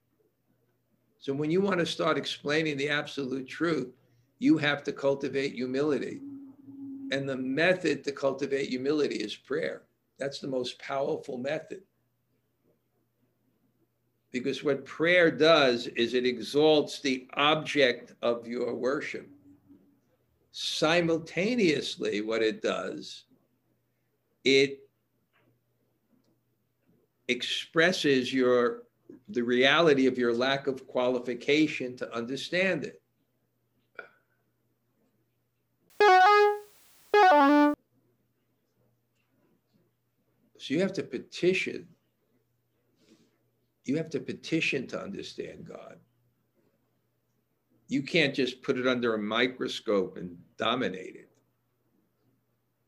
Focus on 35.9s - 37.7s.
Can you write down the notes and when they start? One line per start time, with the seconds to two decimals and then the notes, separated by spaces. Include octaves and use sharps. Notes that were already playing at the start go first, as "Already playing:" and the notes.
36.00 G#4
36.08 F#4
36.20 F#4
36.26 G#4
37.14 G#4
37.23 F#4
37.31 D4
37.40 C#4
37.49 D4